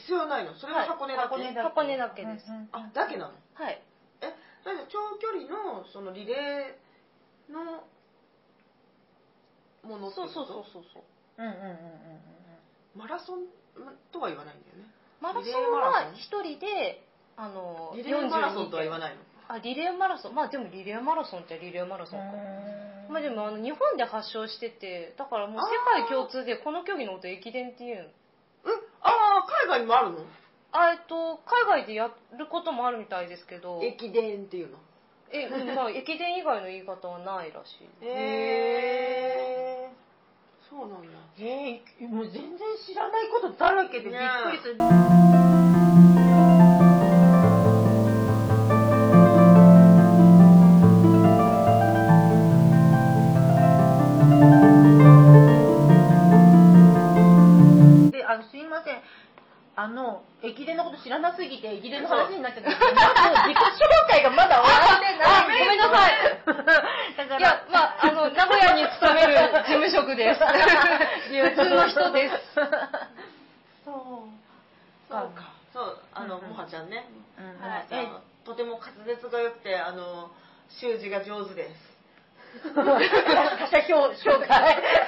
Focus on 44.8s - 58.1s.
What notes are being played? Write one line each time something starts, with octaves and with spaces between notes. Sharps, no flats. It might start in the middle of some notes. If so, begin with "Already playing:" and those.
Already playing: A#3 E4 F5
F3
F3
C4 E5
E4
F3
F3
C4 A#4
C5 F5
E4 E5
F5
F3 A5
F3 D5
G3 A#4
C5
C4 E5
D5
A2 C5
A2
G3 A#4
C4
A2
A2
A3 D5
C4 D5
F3 D5
C5
E4 D5
A3 E5
C4
F3
E4
G3
A#3
A2
E4
E5
G3 F5
D5
A#3
E5
A2 F5
G5
E4
G5
E3 A5
A3
C3
C4
E3 G5
A3
C3 E5
F5
C4
E5
G3
D4
D3 E5
F5
D3 A5
G5
G3 A4
D4 A#4
C5
D3 D5
C5
D3
A4
A#3 A#4
E4
F3 A#4
F3
A#3 A4
E4
F3 A#4
F3
A3 C5
D4
D3
D3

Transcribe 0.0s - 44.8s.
必要ないの？それは箱根だけ、箱根だけ。箱根だけです。あだけなの？はい。えそれで長距離のそのリレーのものってそうこと？そうそうそうそうう。んうんうんうんうん。マラソン？とは言わないんだよね。マラソンリレーマラソン？は一人であのリレーマラソンとは言わいないの？あリレーマラソン。まあでもリレーマラソンってリレーマラソンか。うんまあでもあの日本で発祥しててだからもう世界共通でこの競技のこと駅伝っていう。のうんああ海外にもあるの？あえっと海外でやることもあるみたいですけど。駅伝っていうの？え、うんまあ駅伝以外の言い方はないらしい。へえそうなんだ。えー、もう全然知らないことだらけでびっくりする。